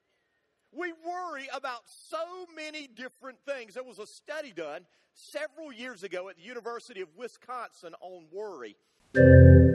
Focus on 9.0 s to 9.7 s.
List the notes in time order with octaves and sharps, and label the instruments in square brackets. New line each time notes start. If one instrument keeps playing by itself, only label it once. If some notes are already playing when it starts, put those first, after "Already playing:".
[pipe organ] F2 C3 E3 C5 D5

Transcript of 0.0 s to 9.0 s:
We worry about so many different things. There was a study done several years ago at the University of Wisconsin on worry,